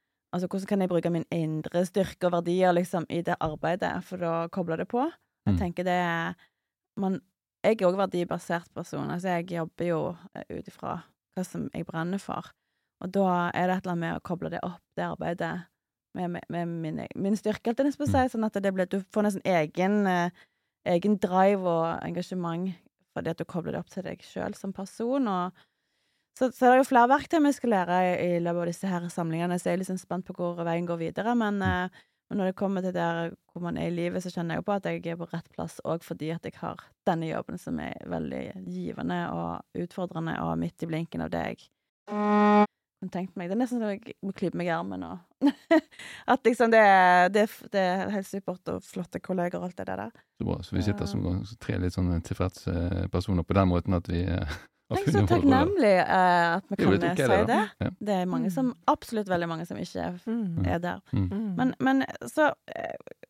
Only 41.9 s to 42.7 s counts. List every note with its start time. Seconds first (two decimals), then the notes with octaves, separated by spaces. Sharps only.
42.13 G#3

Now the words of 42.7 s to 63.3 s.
kunne tenkt meg. Det er nesten som jeg må klype meg i armen og At liksom det, det, det er helt supert og flotte kolleger og alt det der. Så bra. Så vi sitter som tre litt sånn tilfreds eh, personer på den måten at vi er så takknemlig uh, at vi Jo, kan det eh, si det. det. Ja. Det er mange som, absolutt veldig mange som ikke Mm. er der. Mm. Mm. Men, men så eh,